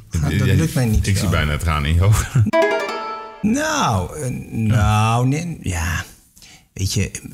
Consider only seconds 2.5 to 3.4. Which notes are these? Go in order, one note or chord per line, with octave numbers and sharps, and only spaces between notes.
E4
G#4
A#4
D5
A4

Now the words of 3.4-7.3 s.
Nou, eh, nou, nee, ja. Weet je,